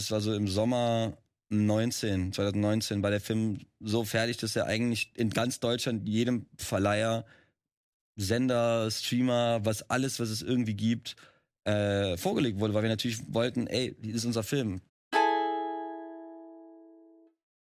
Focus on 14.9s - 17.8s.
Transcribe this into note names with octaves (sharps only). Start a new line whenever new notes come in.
E4 G#4 A4 G#5